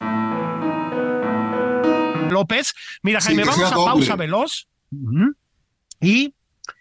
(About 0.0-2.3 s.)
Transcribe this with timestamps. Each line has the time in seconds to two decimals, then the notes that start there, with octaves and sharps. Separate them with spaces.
0.01 A2
0.31 E3
0.62 D#4
0.92 B3
1.22 A2
1.53 B3
1.84 D#4
2.14 D#3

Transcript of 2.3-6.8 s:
López. Mira, Jaime, vamos a pausa veloz. Y